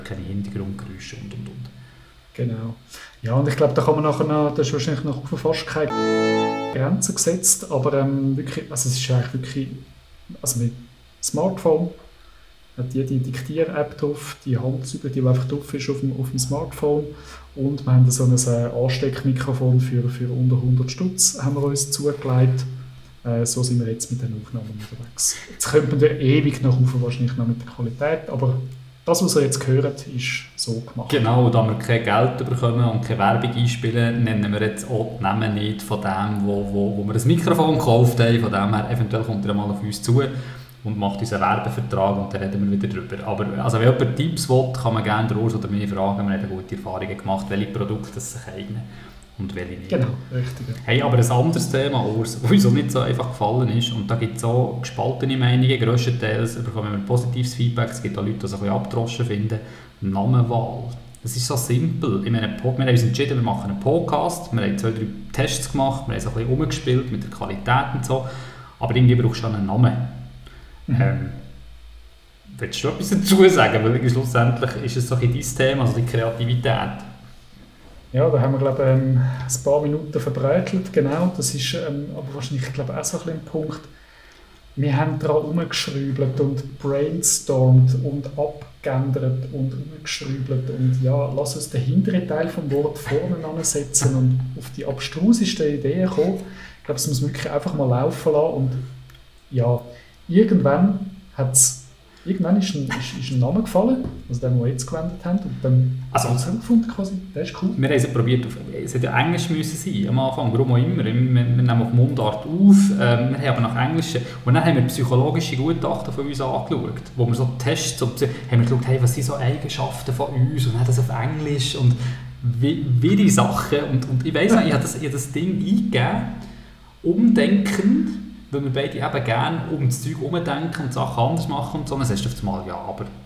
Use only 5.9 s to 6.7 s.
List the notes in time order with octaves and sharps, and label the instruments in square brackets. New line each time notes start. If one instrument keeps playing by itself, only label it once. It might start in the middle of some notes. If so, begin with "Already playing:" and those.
Already playing: [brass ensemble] A2 E3 C#4 A4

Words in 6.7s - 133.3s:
Grenze gesetzt, aber ähm, wirklich, also es ist eigentlich wirklich, also mit Smartphone hat jede Diktier-App drauf, die Handzüge, die einfach drauf ist auf dem, auf dem Smartphone und wir haben so ein äh, Ansteckmikrofon für, für unter 100 Stutz haben wir uns zugelegt äh, so sind wir jetzt mit den Aufnahmen unterwegs. Jetzt könnte man ewig noch rauf, wahrscheinlich noch mit der Qualität, aber das, was ihr jetzt gehört, ist so gemacht. Genau, da wir kein Geld bekommen und keine Werbung einspielen, nennen wir jetzt auch die Namen nicht von dem, wo, wo, wo wir das Mikrofon gekauft haben. Von dem her, eventuell kommt er mal auf uns zu und macht uns einen Werbevertrag und dann reden wir wieder darüber. Aber also, wenn jemand Tipps will, kann man gerne Urs oder mich fragen. Wir haben gute Erfahrungen gemacht, welche Produkte sich eignen und welche nicht. Genau, richtig. Hey, aber ein anderes Thema, Urs, das uns auch nicht so einfach gefallen ist, und da gibt es auch gespaltene Meinungen, grösstenteils bekommen wir positives Feedback, es gibt auch Leute, die es ein bisschen abgedroschen finden, Namenwahl. Das ist so simpel. Ich meine, wir haben uns entschieden, wir machen einen Podcast, wir haben zwei, drei Tests gemacht, wir haben so ein bisschen umgespielt mit der Qualität und so, aber irgendwie brauchst du schon einen Namen. Mhm. Ähm, willst du etwas dazu sagen? Weil schlussendlich ist es so ein dein Thema, also die Kreativität. Ja, da haben wir, glaube ich, ähm, ein paar Minuten verbreitelt, genau. Das ist ähm, aber wahrscheinlich, ich glaube, auch so ein, ein Punkt. Wir haben daran umgeschraubt und brainstormt und abgeändert und umgeschraubt und ja, lass uns den hinteren Teil vom Wort vorne ansetzen und auf die abstrusesten Ideen kommen. Ich glaube, es muss wirklich einfach mal laufen lassen und ja, irgendwann hat es irgendwann ist ein, ist, ist ein Name gefallen, also der, den wir jetzt gewendet haben. Und dann also, haben wir es gefunden quasi. Der ist cool. Wir haben es probiert, es hätte ja Englisch müssen sein am Anfang, warum auch immer. Wir, wir nehmen auf Mundart auf, äh, wir haben aber nach Englisch... Und dann haben wir psychologische Gutachten von uns angeschaut, wo wir so Tests, so, haben wir geschaut, hey, was sind so Eigenschaften von uns und haben das auf Englisch und wie, wie die Sachen. Und, und ich weiss nicht, ich habe das, hab das Ding eingegeben, umdenken weil wir beide eben gerne um das Zeug herumdenken und Sachen anders machen und so. dann sagst du auf einmal, ja, aber